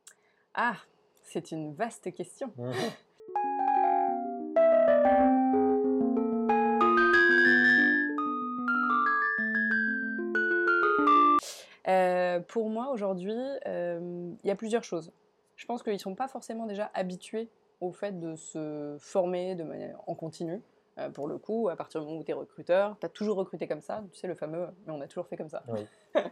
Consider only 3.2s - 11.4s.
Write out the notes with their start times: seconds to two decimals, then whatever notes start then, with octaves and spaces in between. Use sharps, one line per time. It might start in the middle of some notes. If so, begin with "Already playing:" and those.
Already playing: A4
3.28 F#4
3.36 G#5
3.44 C#4
3.59 C#4 G5
3.68 G#5
3.75 F#4 G5
3.84 F5
3.93 C#4
4.08 B3
4.25 G4
4.40 D#4
4.56 B3 E5
4.72 B3 D#5
4.88 B3 D5
5.05 C4 G5
5.20 C4
5.37 C4
5.53 G#4
5.69 G#4
5.84 C4
6.01 A#3
6.17 A4
6.33 A#3
6.49 A4 G#5
6.65 A#3
6.81 F4 D#6
6.97 F4 G6
7.13 F4 G#6
7.29 B3 G6
7.38 G#6
7.45 B3 A6
7.61 F4 A6
7.69 G#6
7.78 D4
7.94 D4
8.09 A4
8.18 D#6
8.26 B3
8.42 B3
8.58 B3
8.68 F6
8.75 D4 E6
8.83 D#6
8.90 A4 D6
9.06 A4 G#6
9.22 A4 A6
9.38 A3 A6
9.55 A3 G#6
9.70 A4 G6
9.87 C4
10.02 A3
10.19 F4
10.35 A4 F#6
10.50 F4 F#6
10.67 A4 F6
10.83 G#4 D#6
10.99 D4
11.07 D6
11.16 F4